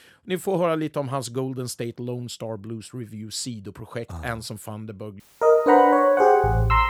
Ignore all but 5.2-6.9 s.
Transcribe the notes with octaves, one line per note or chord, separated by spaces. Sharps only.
A#4 D#5
D4 B4 C5 F#5 A#5 B5
C#5
G4 G#4 C5 F#5
A1
A#5 C6 E6